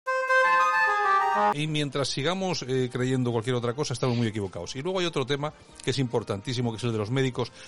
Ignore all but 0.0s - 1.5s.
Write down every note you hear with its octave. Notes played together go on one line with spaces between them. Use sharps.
C5
C5
A5
D#6
A5
G#4
G4
A#5
G#3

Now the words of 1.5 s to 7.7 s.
Y mientras sigamos eh, creyendo cualquier otra cosa, estamos muy equivocados. Y luego hay otro tema que es importantísimo, que es el de los médicos.